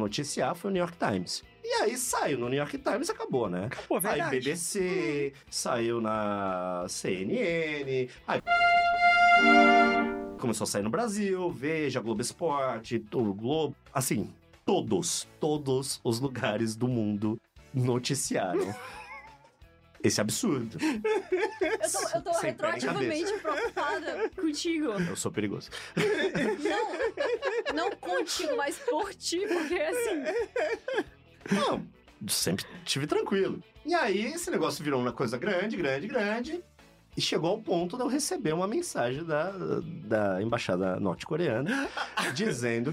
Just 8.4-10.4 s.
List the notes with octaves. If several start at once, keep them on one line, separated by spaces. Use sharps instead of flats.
F5
F5
G3 A#3 D4